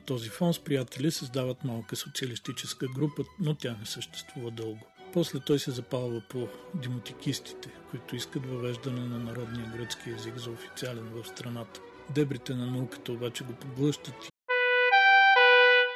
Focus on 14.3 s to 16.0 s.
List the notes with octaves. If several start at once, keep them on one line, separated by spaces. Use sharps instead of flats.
B4
G5
B4